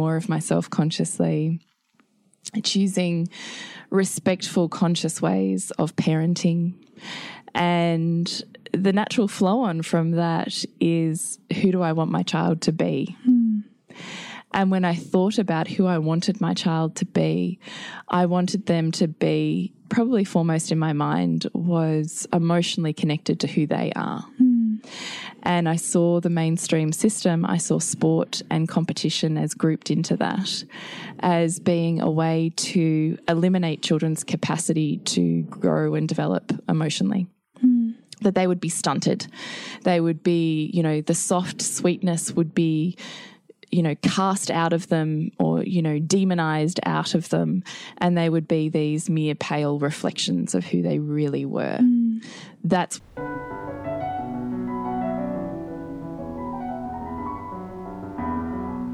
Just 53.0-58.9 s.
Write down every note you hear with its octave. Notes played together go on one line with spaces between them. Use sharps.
D3 B4
D3
G2
G2 C#5
D3 E5
D3 F#5
B2
B2
F#3
F#3 B5
B2 F#5
F#3 E5
F#2 D5
E3
E3
F#2 B4
C#3
E3
E2 C#5
B2 B5
A#5
B2 G5
F#5
B2 E5
E2 F#5
A#5
E2 B5
G2 B5
C#6
G2 B5
F#3
F#3
G2
G2
E2 B5
E2
F#3
B2